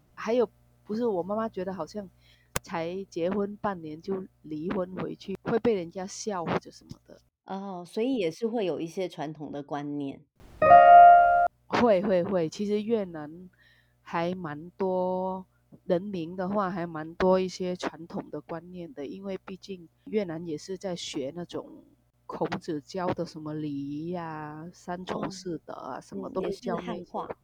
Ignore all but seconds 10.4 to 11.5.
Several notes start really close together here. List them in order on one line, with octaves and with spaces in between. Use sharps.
D#5 C#5 F5